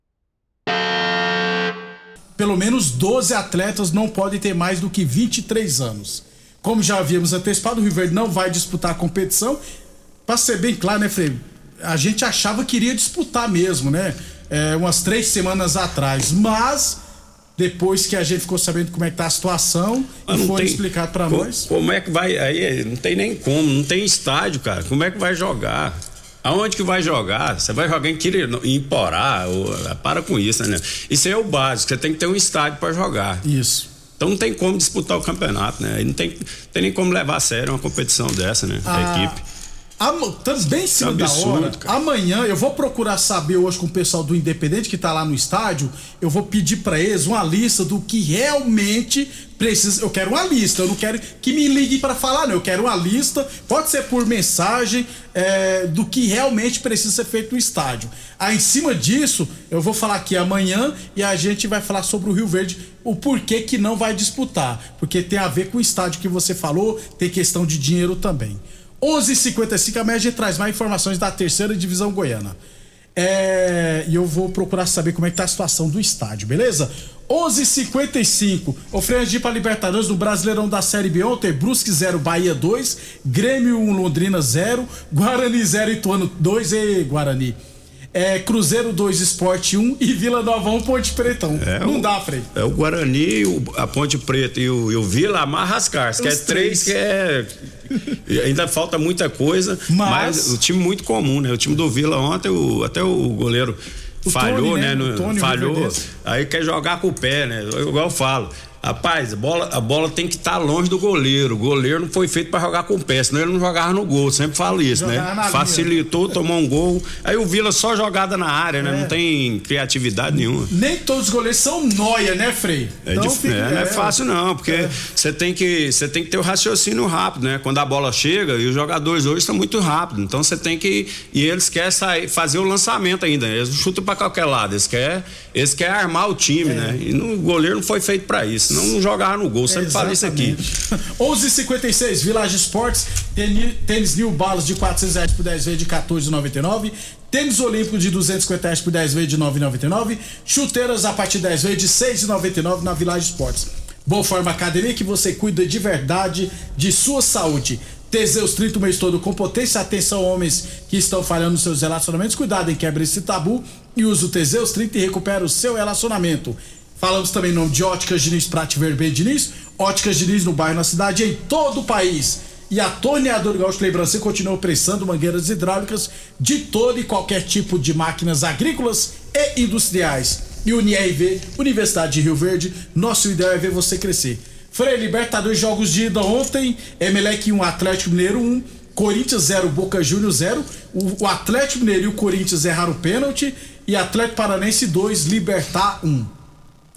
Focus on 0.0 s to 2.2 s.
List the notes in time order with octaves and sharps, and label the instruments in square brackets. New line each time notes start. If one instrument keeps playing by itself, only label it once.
[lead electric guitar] A4 F5